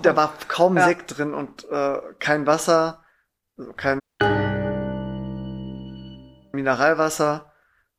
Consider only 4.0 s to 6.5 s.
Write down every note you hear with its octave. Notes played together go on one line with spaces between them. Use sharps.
C2 G#2 D#3 D4 G4 G#4 F#6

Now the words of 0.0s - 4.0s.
da war kaum ja. Sekt drin und äh, kein Wasser, also kein